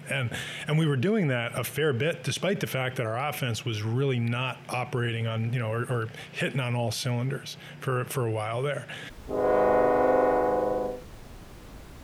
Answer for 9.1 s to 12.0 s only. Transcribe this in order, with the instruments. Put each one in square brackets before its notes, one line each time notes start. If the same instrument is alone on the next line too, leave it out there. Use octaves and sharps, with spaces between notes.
[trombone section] G#1 G#2 C3 G#3 F#4 B4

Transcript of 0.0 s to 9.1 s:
And and we were doing that a fair bit, despite the fact that our offense was really not operating on, you know, or, or hitting on all cylinders for, for a while there.